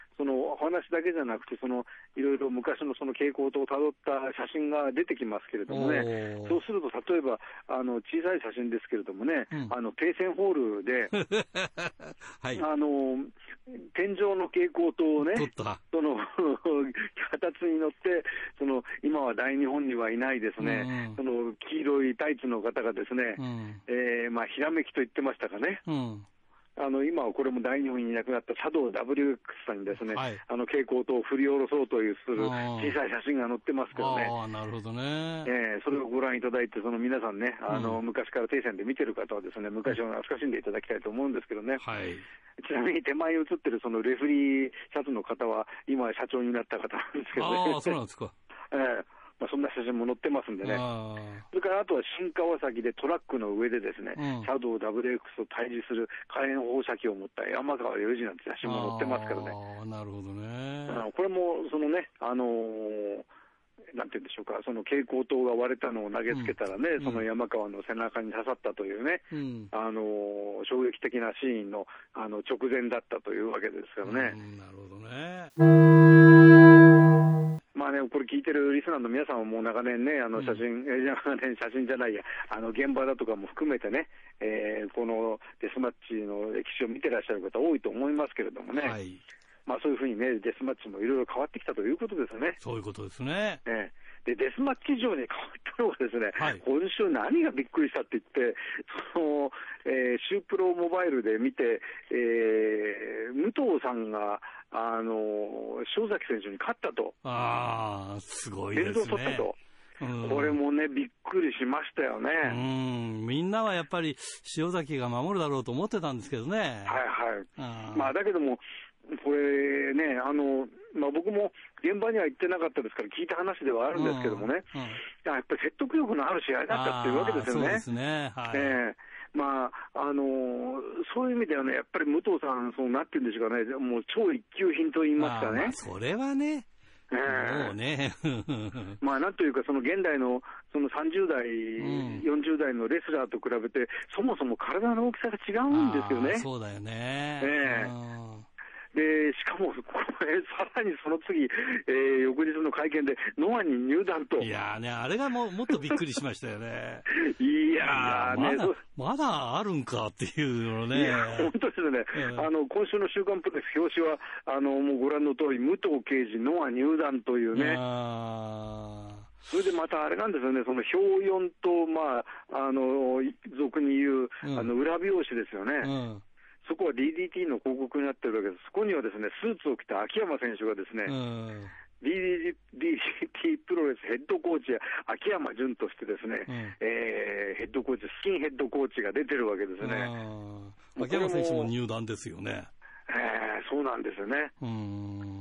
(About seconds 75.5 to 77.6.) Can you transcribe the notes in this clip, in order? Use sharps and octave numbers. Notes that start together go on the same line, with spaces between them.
D#3 E4